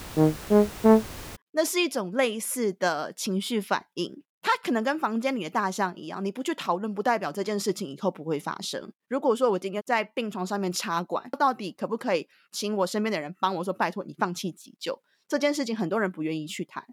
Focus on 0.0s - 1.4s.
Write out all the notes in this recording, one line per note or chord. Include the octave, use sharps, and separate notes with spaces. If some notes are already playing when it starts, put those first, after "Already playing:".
D#3
G#3
A3